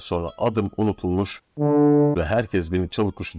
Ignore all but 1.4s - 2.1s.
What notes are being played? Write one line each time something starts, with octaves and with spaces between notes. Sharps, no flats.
D3